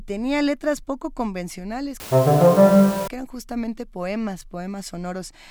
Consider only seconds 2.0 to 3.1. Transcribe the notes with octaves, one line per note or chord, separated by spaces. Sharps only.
C3
D3
F3
G3